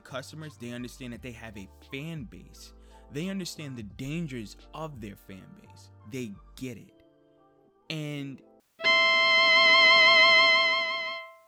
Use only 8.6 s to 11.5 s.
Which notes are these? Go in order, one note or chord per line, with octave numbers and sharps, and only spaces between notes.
E5 C6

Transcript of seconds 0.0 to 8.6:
customers. They understand that they have a fan base. They understand the dangers of their fan base. They get it. And